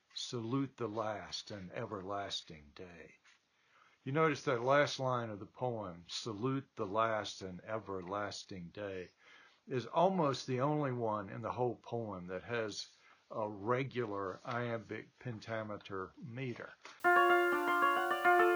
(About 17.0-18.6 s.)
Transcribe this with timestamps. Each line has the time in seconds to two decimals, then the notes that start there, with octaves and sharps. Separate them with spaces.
17.04 F4
17.16 C#5
17.29 F5
17.52 D4
17.67 C6
17.82 C#5
17.96 F#5
18.10 D5
18.25 F4
18.39 A4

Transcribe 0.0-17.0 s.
salute the last and everlasting day. You notice that last line of the poem, salute the last and everlasting day is almost the only one in the whole poem that has a regular iambic pentameter meter.